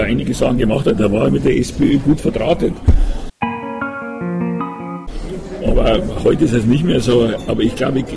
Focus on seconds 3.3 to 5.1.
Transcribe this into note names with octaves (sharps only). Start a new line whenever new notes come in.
A#3 G#5 B5
C#4
C#4 C#6 F6
A#3
F3
A#3
C#4 B5 D#6
F3